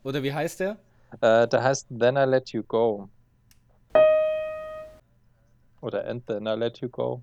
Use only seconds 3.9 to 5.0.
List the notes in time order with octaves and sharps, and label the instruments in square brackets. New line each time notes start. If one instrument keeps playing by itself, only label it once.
[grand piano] D#5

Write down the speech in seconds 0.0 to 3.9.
Oder wie heißt der? Äh, der heißt Then I Let You Go.